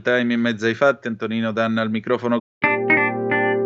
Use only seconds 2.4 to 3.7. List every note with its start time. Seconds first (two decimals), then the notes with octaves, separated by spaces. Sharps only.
2.64 A#2 G3 C4 D4 G4
2.90 D#4
2.97 D4
3.31 D4